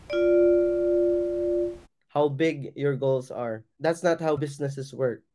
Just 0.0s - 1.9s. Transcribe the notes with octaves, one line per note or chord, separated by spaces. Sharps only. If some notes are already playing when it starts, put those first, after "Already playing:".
F4 D5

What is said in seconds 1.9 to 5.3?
how big your goals are. That's not how businesses work.